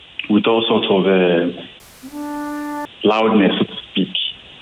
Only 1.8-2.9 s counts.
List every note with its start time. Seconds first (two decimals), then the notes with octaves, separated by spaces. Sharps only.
2.02 C4
2.10 D4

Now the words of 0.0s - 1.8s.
with all sorts of uh,